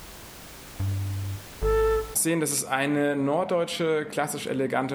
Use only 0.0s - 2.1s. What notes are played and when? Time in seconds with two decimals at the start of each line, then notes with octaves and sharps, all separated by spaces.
0.80 G2
1.62 G#1 A4